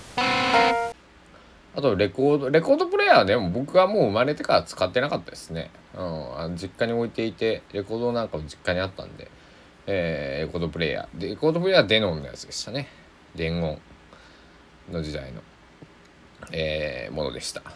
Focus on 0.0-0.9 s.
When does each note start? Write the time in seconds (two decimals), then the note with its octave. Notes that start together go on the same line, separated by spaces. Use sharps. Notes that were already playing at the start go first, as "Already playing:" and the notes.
0.18 B3 C4
0.53 A#4 F5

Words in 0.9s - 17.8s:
あとレコード、レコードプレーヤーでも僕はもう生まれてから使ってなかったですね。うん、あの実家に置いていて、レコードなんかも実家にあったんで、えー、レコードプレーヤー。で、レコードプレーヤーはデノンのやつでしたね。伝言の時代の、えー、ものでした。